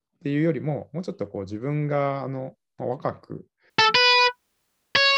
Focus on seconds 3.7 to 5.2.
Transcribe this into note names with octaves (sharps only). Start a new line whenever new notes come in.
A4
B4
C#5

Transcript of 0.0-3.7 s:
っていうよりも、もうちょっとこう自分があの、まあ若く、